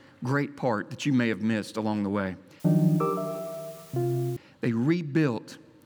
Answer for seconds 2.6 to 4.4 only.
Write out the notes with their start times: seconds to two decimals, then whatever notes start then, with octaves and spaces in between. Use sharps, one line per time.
2.64 D#3 F3 F#3 D4 D#4
3.00 G4 A#4 D6 E6
3.17 E5
3.93 C3 F4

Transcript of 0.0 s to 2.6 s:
great part that you may have missed along the way.